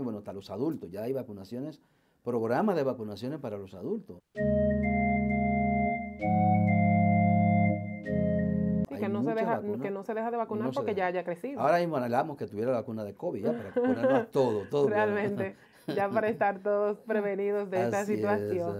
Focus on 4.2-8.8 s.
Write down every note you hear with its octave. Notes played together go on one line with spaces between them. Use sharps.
D#2 C#3 G#3 D#5
F5
F5
G#2 F3 G#3 F#5
F5
F2 C#3 F3 G#3 D#5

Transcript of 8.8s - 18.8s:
que, no se deja, que no se deja de vacunar porque ya haya crecido. Ahora mismo anhelamos que tuviera la vacuna de COVID, ya, para ponernos todo, todo. Realmente, ya para estar todos prevenidos de esta situación.